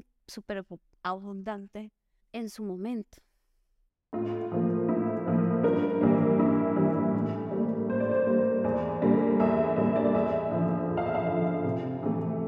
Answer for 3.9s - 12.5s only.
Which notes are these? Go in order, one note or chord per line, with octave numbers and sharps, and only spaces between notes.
A2 F4
F3 A#3
A2 E4
F3 A#3
G2 A#4
E3 G3 A#3
G2 E4
E3 G3 A#3
A2
G3 A#3
A2 C5
D5
C5
G3 A#3
E2 D5
D3 G3 A#3
E2 E5
D3 G3 A#3 E5
D5
E2 E5
D3 F3
E2
F5
E5
F5
D3 F3
C3
E3 A3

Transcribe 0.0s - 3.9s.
super abundante en su momento.